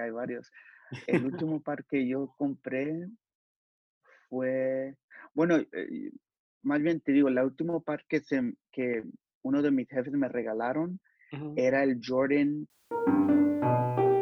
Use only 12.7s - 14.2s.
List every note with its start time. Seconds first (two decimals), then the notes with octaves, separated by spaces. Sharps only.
12.91 A#4
13.07 G2
13.29 D4
13.62 B2
13.97 G4